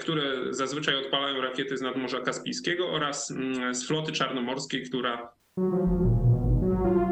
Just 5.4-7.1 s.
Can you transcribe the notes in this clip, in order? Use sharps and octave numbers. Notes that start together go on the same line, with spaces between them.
F#3
F3
E1
A#2
B2
G#1
F#3
F4